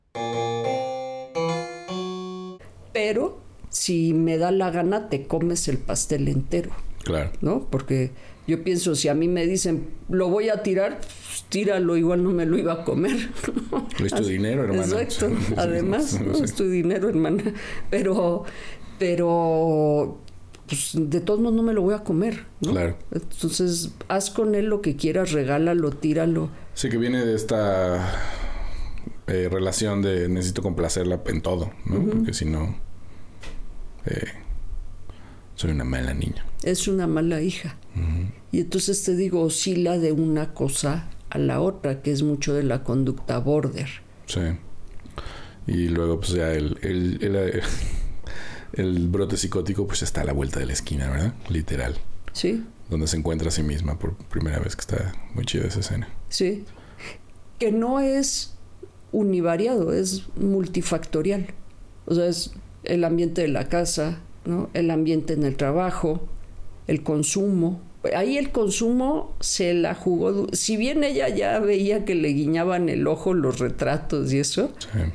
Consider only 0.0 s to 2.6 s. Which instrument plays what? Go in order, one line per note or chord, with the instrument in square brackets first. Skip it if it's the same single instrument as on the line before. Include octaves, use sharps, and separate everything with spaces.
[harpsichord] A#2
A#2
C3
E3
F4
F#3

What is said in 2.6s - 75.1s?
Pero si me da la gana, te comes el pastel entero. Claro. ¿no? Porque yo pienso, si a mí me dicen, lo voy a tirar, pues, tíralo, igual no me lo iba a comer. Es tu dinero, hermana. Exacto, además, ¿no? es tu dinero, hermana. Pero, pero, pues de todos modos no me lo voy a comer, ¿no? Claro. Entonces, haz con él lo que quieras, regálalo, tíralo. Sí, que viene de esta eh, relación de necesito complacerla en todo, ¿no? Porque si no, eh, soy una mala niña. Es una mala hija. Y entonces te digo, oscila de una cosa a la otra, que es mucho de la conducta border. Sí. Y luego, pues ya el, el, el, el brote psicótico, pues está a la vuelta de la esquina, ¿verdad? Literal. Sí, Donde se encuentra a sí misma por primera vez, que está muy chida esa escena. sí. Que no es univariado, es multifactorial. O sea, es el ambiente de la casa, ¿no? el ambiente en el trabajo, el consumo. Ahí el consumo se la jugó. Si bien ella ya veía que le guiñaban el ojo los retratos y eso, Sí.